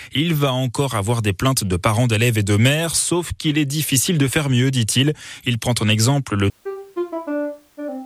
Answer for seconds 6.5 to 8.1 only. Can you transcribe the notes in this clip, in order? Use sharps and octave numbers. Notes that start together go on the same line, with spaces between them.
G4
F4
E4
D4
D4
C4